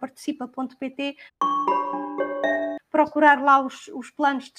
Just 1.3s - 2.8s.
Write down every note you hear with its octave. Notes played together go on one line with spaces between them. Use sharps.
D4 C#6
G4 C#5 B5
D4
G4 C#5
D4 E5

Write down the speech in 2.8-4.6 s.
procurar lá os, os planos de